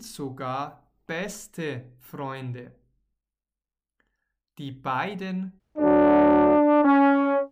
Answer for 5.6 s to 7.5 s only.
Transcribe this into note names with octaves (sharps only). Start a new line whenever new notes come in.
D2 D3 F#3 D4
C#4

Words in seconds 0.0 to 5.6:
sogar beste Freunde. Die beiden